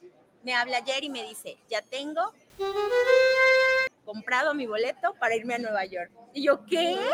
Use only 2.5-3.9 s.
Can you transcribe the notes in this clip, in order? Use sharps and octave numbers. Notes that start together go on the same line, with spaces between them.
G4
G#4
B4
C5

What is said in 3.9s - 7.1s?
comprado mi boleto para irme a Nueva York. Y yo, ¿qué?